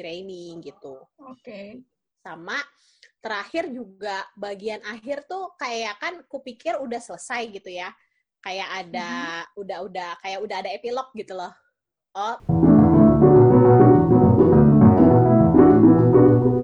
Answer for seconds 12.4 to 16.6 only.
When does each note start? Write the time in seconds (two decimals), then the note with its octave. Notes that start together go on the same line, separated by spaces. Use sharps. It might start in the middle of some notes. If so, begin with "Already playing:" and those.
12.49 E2
12.63 E3 A3 D4
12.78 E2
12.92 D3 A3 E4
13.06 D2
13.21 D3 F#3 D4 F#4
13.36 B2
13.50 F#3 B3
13.65 B2
13.80 F#3 D4 F#4
13.94 E2
14.08 B2 F#3 B3
14.23 F#2
14.38 E3 B3 F#4
14.52 D2
14.67 D3 A3
14.81 F#2
14.96 E3 B3 E4
15.10 B2
15.25 A3 E4
15.40 E2
15.54 E3 D4 F#4
15.69 A2
15.83 E3 B3
15.98 B2
16.13 B3 D4 F#4
16.28 B2
16.42 B3 F#4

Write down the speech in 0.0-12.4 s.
Ray ini gitu. Oke. Okay. Sama terakhir juga bagian akhir tuh kayak kan kupikir udah selesai gitu ya. Kayak ada mm-hmm. udah-udah kayak udah ada epilog gitu loh oh